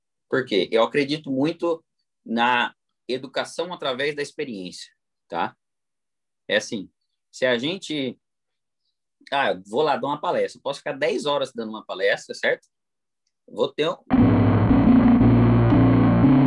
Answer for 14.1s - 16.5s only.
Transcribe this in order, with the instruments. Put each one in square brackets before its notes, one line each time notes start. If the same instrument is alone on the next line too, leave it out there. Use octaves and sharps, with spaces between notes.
[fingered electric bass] C4
A#1 G#2 B3 C#4
A#1 G#2 B3 C#4
A#3 C4
A#3 C4
A#1 A#2 B3 C#4
A#1 A#2 C4 D4
C#3 C4 D4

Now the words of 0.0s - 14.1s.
porque eu acredito muito na educação através da experiência, tá? É assim, se a gente. Ah, vou lá dar uma palestra, posso ficar 10 horas dando uma palestra, certo? Vou ter.